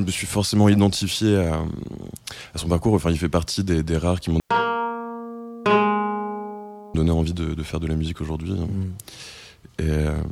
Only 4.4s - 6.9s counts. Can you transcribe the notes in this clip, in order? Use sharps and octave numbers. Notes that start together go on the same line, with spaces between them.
A#3
G#3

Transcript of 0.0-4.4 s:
me suis forcément identifié à, à son parcours. Enfin, il fait partie des, des rares qui m'ont